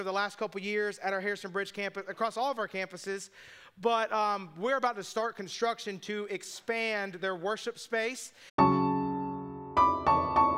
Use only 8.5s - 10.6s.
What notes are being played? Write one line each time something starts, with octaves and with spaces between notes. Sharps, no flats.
C#3 F#3 A5 C#6
B5 D6
A5 C#6
A5 C#6